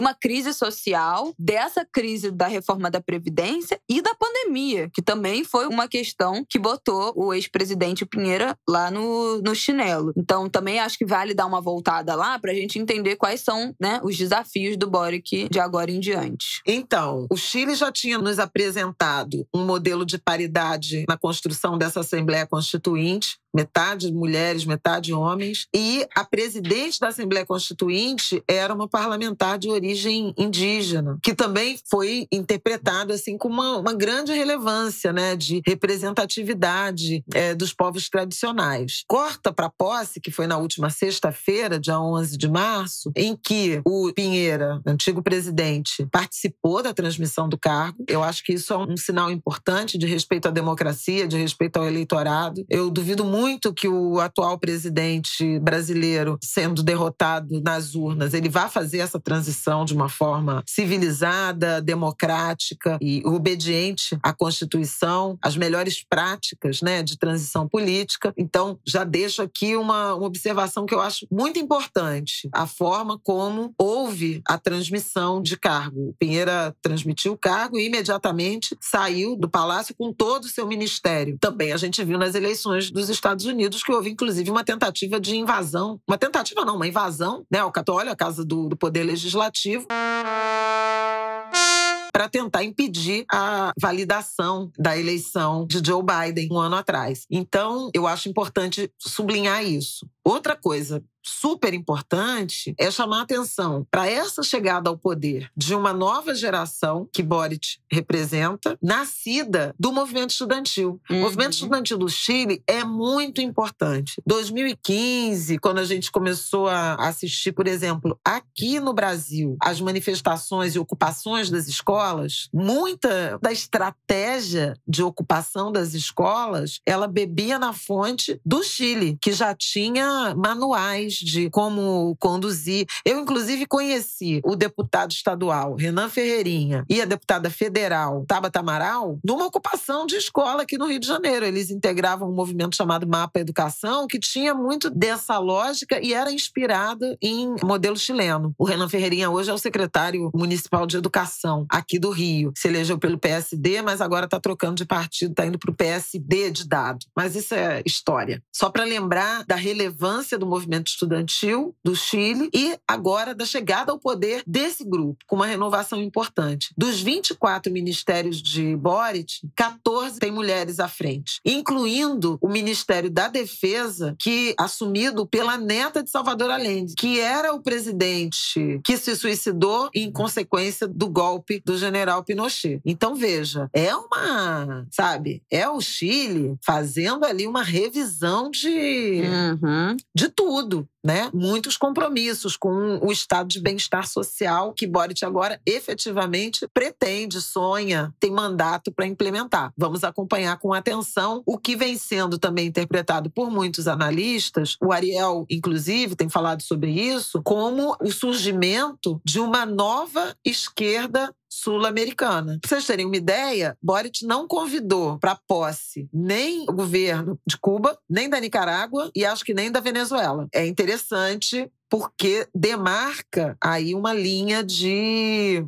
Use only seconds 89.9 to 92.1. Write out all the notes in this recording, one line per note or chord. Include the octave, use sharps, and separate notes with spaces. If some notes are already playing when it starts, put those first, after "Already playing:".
Already playing: A#3
A3
F4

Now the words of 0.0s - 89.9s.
uma crise social, dessa crise da reforma da previdência e da pandemia, que também foi uma questão que botou o ex-presidente Pinheira lá no, no chinelo. Então, também acho que vale dar uma voltada lá pra gente entender quais são, né, os desafios do Boric de agora em diante. Então, o Chile já tinha nos apresentado um modelo de paridade na construção dessa Assembleia Constituinte, metade mulheres, metade homens, e a presidente da Assembleia Constituinte era uma parlamentar de origem indígena, que também foi interpretada assim com uma, uma grande relevância, né, de representatividade eh, dos povos tradicionais. Corta para posse, que foi na última sexta-feira, dia 11 de março, em que o Pinheira, antigo presidente, participou da transmissão do cargo. Eu acho que isso é um sinal importante de respeito à democracia, de respeito ao eleitorado. Eu duvido muito que o atual presidente brasileiro, sendo derrotado nas urnas, ele vá fazer essa transição de uma forma civilizada, democrática e obediente à Constituição, às melhores práticas né, de transição política. Então, já deixo aqui uma, uma observação que eu acho muito importante: a forma como houve a transmissão de cargo. O Pinheira transmitiu o cargo e imediatamente saiu do palácio com todo o seu ministério. Também a gente viu nas eleições dos Estados Unidos que houve, inclusive, uma tentativa de invasão. Uma tentativa, não, uma invasão, né, ao Capitólio, a casa do, do Poder Legislativo,